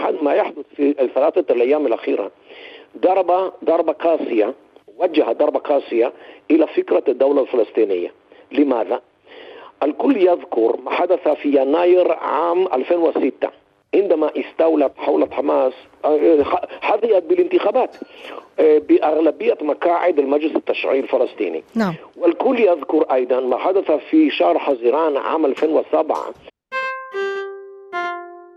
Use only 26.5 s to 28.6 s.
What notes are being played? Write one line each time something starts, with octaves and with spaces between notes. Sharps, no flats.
C5
G4
F4